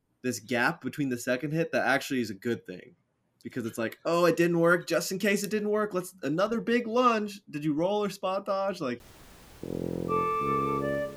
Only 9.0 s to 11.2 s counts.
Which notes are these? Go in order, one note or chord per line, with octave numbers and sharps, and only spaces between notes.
F1
A4 A5 D6
C#2
D5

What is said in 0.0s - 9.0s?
this gap between the second hit that actually is a good thing because it's like, oh, it didn't work. Just in case it didn't work, let's another big lunge. Did you roll or spot dodge? Like,